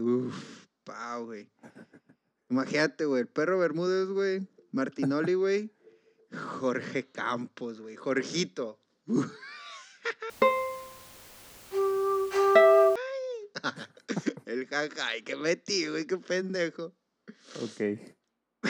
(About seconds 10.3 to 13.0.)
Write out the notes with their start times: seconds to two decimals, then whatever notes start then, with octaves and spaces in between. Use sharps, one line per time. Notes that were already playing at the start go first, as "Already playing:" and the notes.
10.42 C5
11.72 G4
12.32 G4
12.55 E5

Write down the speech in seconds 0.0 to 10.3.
Uf, pau, güey. Imagínate, güey, el perro Bermúdez, güey. Martinoli, güey. Jorge Campos, güey. Jorgito.